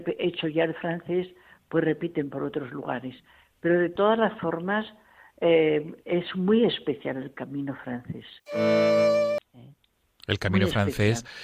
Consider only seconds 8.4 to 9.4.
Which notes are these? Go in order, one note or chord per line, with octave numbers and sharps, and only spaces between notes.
A2 E3 A3 D5